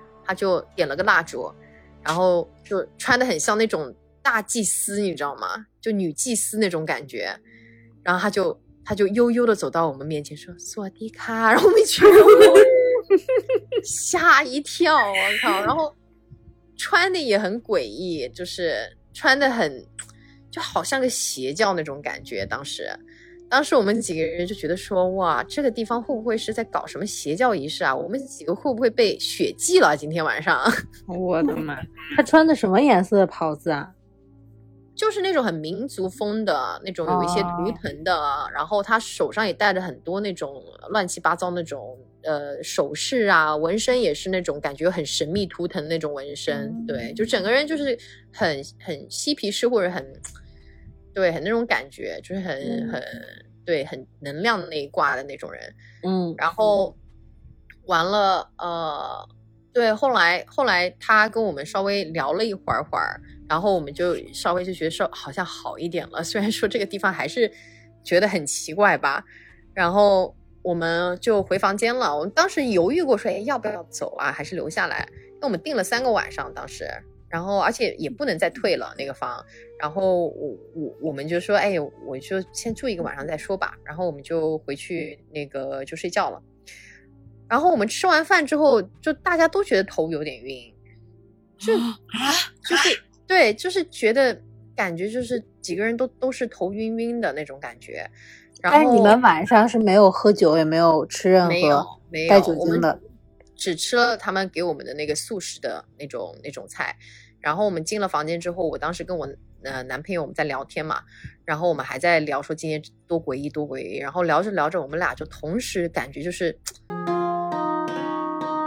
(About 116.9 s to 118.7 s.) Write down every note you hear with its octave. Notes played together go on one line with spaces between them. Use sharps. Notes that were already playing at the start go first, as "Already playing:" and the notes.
Already playing: F3 G#4
F4
D#4
D#4
C#4
D#4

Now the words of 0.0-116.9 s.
她就点了个蜡烛，然后就穿的很像那种大祭司，你知道吗？就女祭司那种感觉。然后她就她就悠悠的走到我们面前说“索迪卡”，然后我们全都吓一跳，我靠！然后穿的也很诡异，就是穿的很，就好像个邪教那种感觉。当时，当时我们几个人就觉得说，哇，这个地方会不会是在搞什么邪教仪式啊？我们几个会不会被血祭了？今天晚上我的妈！他穿的什么颜色的袍子啊？就是那种很民族风的那种，有一些图腾的，然后他手上也戴着很多那种乱七八糟那种呃首饰啊，纹身也是那种感觉很神秘图腾那种纹身，对，就整个人就是很很嬉皮士或者很对很那种感觉，就是很、很对很能量那一挂的那种人，嗯，然后完了，呃，对，后来后来他跟我们稍微聊了一会儿会儿，然后我们就稍微就觉得说好像好一点了，虽然说这个地方还是觉得很奇怪吧，然后我们就回房间了。我们当时犹豫过说，哎，要不要走啊，还是留下来？因为我们订了三个晚上，当时，然后而且也不能再退了那个房，然后我我我们就说，哎，我就先住一个晚上再说吧。然后我们就回去那个就睡觉了。然后我们吃完饭之后，就大家都觉得头有点晕，就啊就是对，就是觉得感觉就是几个人都都是头晕晕的那种感觉。然后但是你们晚上是没有喝酒，也没有吃任没有何没有精的。只吃了他们给我们的那个素食的那种那种菜。然后我们进了房间之后，我当时跟我呃男朋友我们在聊天嘛，然后我们还在聊说今天多诡异多诡异，然后聊着聊着，我们俩就同时感觉就是